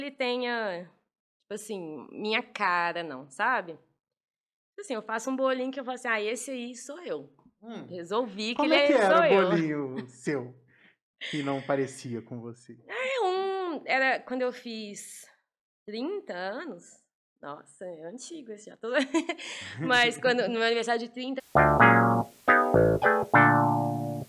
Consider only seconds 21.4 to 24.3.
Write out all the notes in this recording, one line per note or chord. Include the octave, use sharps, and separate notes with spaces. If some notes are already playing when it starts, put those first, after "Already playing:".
D2 D3 F4 D#5 G5
A#2 F#3 G#3 A#3 C#4 G#4
B3 D#4 G4 A4 C#5 F5
A1
A3 G#4 B4 D5 G5 G#5
A#2 D3 A3 D4 A4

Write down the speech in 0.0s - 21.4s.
ele tenha, tipo assim, minha cara, não, sabe? Tipo assim, eu faço um bolinho que eu falo assim, ah, esse aí sou eu. Hum. Resolvi que Como ele é que era o bolinho seu que não parecia com você? É um, era quando eu fiz 30 anos. Nossa, é antigo esse já. Tô... Mas quando, no meu aniversário de 30